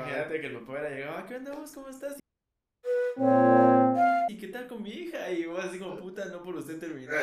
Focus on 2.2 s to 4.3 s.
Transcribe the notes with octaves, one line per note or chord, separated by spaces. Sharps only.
B4
A#2 C4 C#5
F5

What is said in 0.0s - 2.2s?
imagínate que el papá hubiera llegado, "Ah, ¿qué onda vos? ¿Cómo estás?